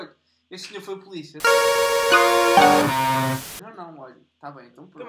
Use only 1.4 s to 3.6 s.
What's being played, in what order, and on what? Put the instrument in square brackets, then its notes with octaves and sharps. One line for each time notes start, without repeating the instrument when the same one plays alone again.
[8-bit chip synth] A#4 C#5 [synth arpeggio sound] F6
[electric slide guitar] F4 [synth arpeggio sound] D#6 F#6
[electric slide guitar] G3 D4 G#4 [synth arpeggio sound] F#5 G5
[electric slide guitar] C3 A#5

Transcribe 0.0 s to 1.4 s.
Olha, este senhor foi polícia.